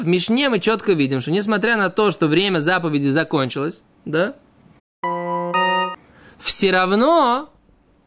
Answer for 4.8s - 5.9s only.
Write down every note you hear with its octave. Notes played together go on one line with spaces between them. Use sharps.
F3 B5
F#3 A#5 D#6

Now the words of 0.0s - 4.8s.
В Мишне мы четко видим, что несмотря на то, что время заповеди закончилось, да,